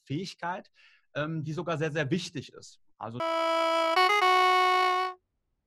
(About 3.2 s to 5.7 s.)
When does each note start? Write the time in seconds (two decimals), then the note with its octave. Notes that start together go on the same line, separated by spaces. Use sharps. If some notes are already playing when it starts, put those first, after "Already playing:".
Already playing: E4
3.96 F#4
4.09 G#4
4.21 F#4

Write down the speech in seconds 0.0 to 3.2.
Fähigkeit, ähm, die sogar sehr, sehr wichtig ist. Also